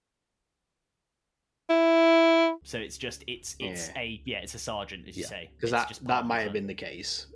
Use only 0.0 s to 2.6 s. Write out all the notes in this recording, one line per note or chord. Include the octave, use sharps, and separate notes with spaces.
E4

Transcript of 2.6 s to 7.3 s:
So it's just it's it's Yeah. a yeah it's a sergeant as you Yeah. say Because that just that might have been the case.